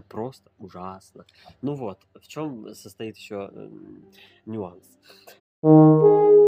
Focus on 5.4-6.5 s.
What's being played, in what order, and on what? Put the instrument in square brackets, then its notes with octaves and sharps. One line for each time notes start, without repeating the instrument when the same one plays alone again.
[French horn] D#3
G#4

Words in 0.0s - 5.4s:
просто ужасно. Ну вот, в чем состоит еще э, нюанс?